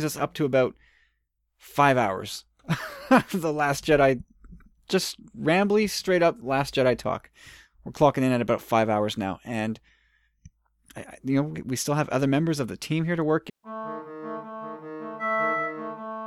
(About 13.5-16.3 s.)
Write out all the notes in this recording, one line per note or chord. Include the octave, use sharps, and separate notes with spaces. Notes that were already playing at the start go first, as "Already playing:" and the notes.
A3
D#3
D#3
A3
A3
D#3
D#3
A3
A3 E5
D#3
D#3
A3
A3